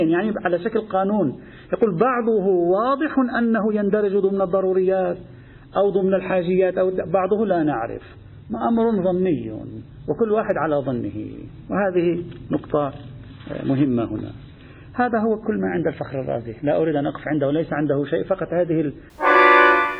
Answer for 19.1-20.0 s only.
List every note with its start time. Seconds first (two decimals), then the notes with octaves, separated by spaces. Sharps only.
19.21 D4 F4 F#4 B4 C#5 D6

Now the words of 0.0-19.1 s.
يعني على شكل قانون. يقول بعضه واضح أنه يندرج ضمن الضروريات. أو ضمن الحاجيات أو بعضه لا نعرف. ما أمر ظني. وكل واحد على ظنه. وهذه نقطة مهمة هنا. هذا هو كل ما عند الفخر الرازي. لا أريد أن أقف عنده. وليس عنده شيء. فقط هذه